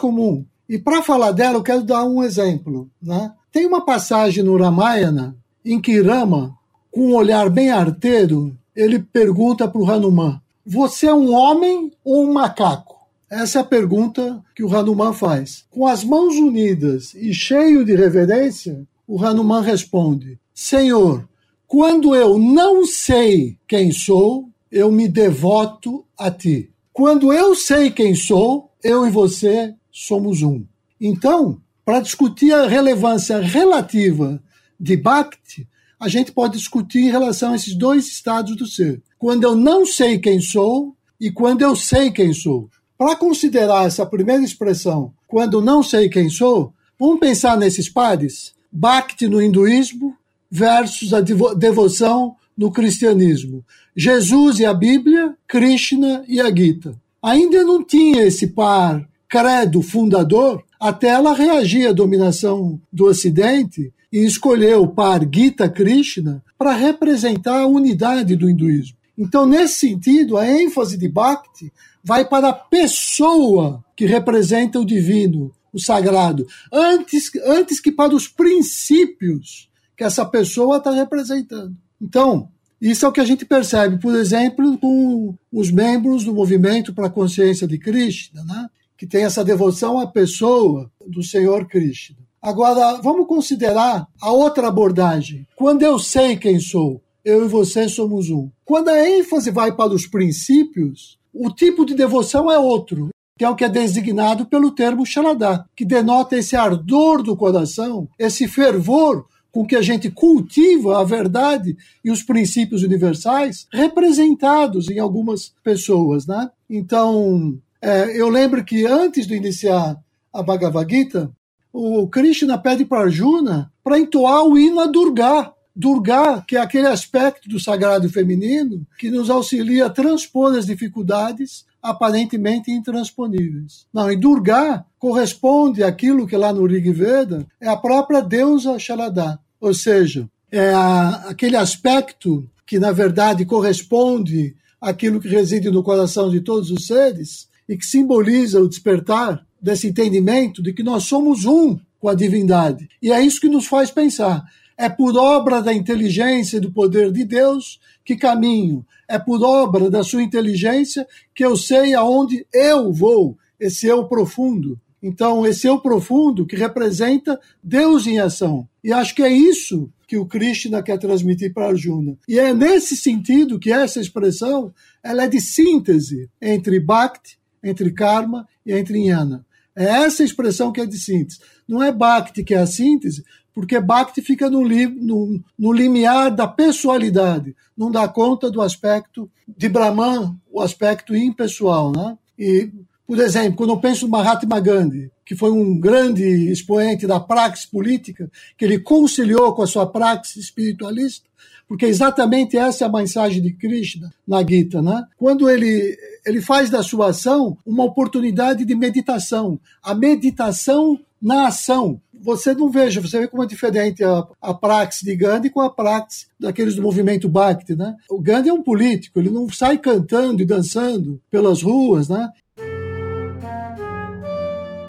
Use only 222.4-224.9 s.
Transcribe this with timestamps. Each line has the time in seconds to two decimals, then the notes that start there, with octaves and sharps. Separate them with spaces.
222.58 F#2 C3 A4
223.41 A#3
223.77 A1 F#2 G#4
224.22 F2 A3 D5